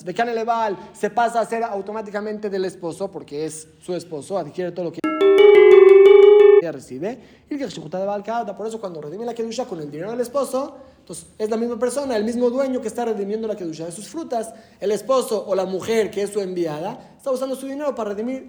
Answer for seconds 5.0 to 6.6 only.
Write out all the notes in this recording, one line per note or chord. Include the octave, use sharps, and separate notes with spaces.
D#4
G4
G#4
F#4
G4
G4
G#4
G#4
G4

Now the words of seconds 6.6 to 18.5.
ella recibe. Y por eso cuando redime la Kedusha con el dinero del esposo, entonces, es la misma persona, el mismo dueño que está redimiendo la kedusha de sus frutas. El esposo o la mujer que es su enviada está usando su dinero para redimir